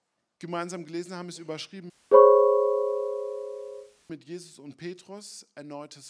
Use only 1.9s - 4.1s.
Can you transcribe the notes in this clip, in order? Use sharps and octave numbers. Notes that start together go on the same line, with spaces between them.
G#4 C5 C#5 B5 C#6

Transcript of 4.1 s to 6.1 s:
mit Jesus und Petrus, erneutes